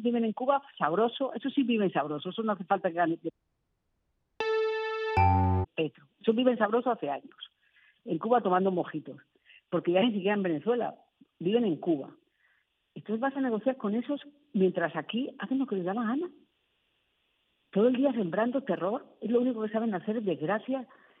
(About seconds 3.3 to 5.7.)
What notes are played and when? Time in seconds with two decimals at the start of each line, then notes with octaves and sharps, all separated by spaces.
4.40 A4
5.17 F#2 G5 A5